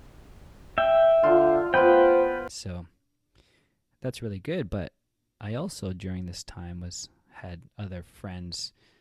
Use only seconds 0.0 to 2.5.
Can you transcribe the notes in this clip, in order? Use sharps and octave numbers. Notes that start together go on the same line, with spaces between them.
E5 G5
D3 F4
B3 F4 B4 C5 G5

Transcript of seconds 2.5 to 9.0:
So that's really good. But I also during this time was had other friends